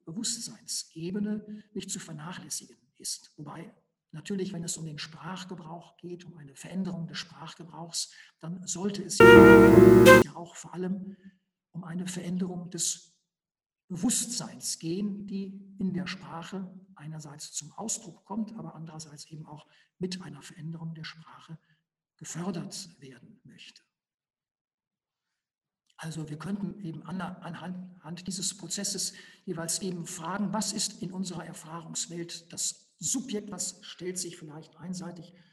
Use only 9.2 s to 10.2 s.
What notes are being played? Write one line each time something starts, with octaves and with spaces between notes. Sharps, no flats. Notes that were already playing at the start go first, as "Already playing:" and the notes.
Already playing: C2 A#2 F#3 A#4
C2
A#2 F#3
C5